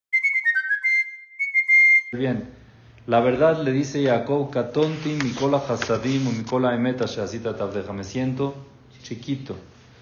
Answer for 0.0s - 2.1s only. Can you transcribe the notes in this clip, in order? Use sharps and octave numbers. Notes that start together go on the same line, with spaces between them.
C7
C#7
C7
A#6
G6
G#6
C7
C#7
C7
C7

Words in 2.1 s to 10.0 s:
bien. La verdad le dice Jacob, Katonti, Mikola Hasadim, Mikola Emeta Shazita Tabdeja, me siento chiquito